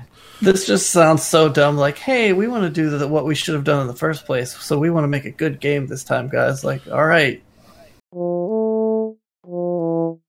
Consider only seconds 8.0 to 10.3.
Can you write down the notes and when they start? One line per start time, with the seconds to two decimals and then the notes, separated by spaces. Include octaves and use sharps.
8.15 F3
8.48 A3
9.47 F3
9.79 E3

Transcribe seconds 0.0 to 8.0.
This just sounds so dumb. Like, hey, we want to do the, what we should have done in the first place, so we want to make a good game this time, guys. Like, all right,